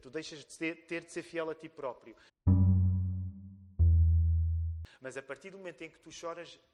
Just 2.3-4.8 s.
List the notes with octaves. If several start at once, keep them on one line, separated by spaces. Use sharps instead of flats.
F#2 F#3 G3 C#4
E2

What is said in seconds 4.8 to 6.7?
Mas a partir do momento em que tu choras,